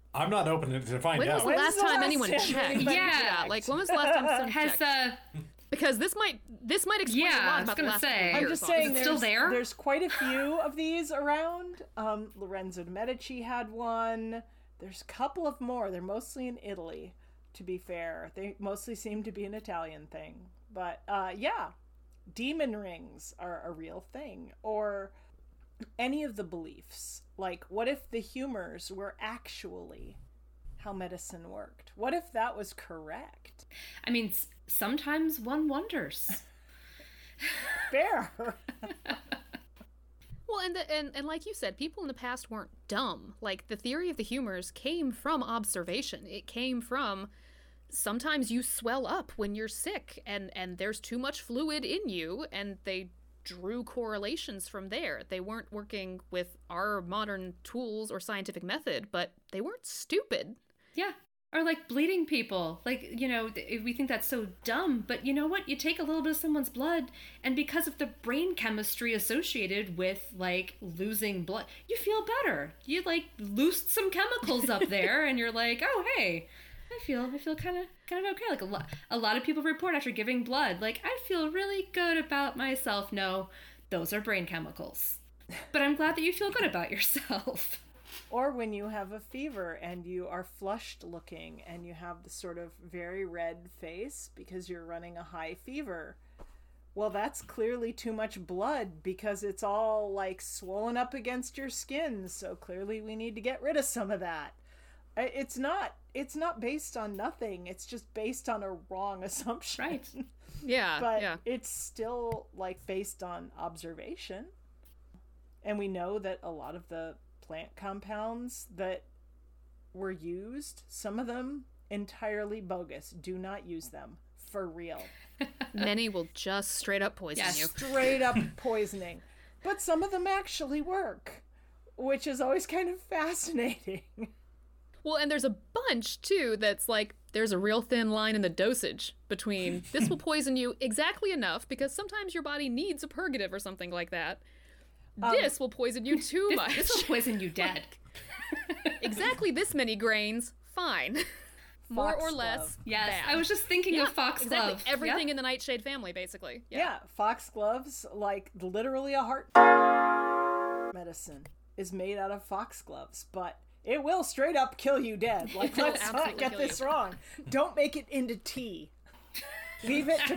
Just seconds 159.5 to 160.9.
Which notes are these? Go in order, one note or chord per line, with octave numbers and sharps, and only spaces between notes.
A#3 C#4 F4 G#4